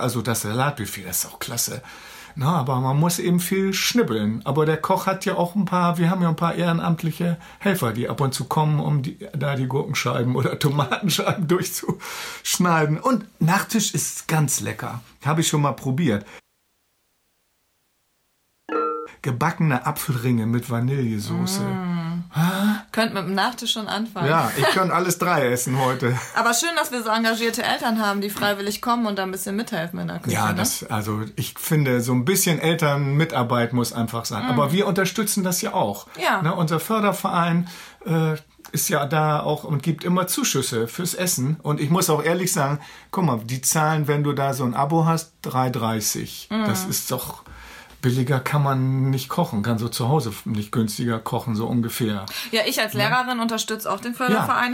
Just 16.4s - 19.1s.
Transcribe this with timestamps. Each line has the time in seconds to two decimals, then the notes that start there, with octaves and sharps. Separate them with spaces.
18.69 D#4
18.72 A#4
18.75 A4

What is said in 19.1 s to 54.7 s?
Gebackene Apfelringe mit Vanillesoße. Könnt mit dem Nachtisch schon anfangen. Ja, ich kann alles drei essen heute. Aber schön, dass wir so engagierte Eltern haben, die freiwillig kommen und da ein bisschen mithelfen in der Küche. Ja, ne? das, also ich finde, so ein bisschen Elternmitarbeit muss einfach sein. Aber wir unterstützen das ja auch. Ja. Ne, unser Förderverein äh, ist ja da auch und gibt immer Zuschüsse fürs Essen. Und ich muss auch ehrlich sagen, guck mal, die Zahlen, wenn du da so ein Abo hast, 3,30. Das ist doch billiger kann man nicht kochen, kann so zu Hause nicht günstiger kochen, so ungefähr. Ja, ich als Lehrerin unterstütze auch den Förderverein.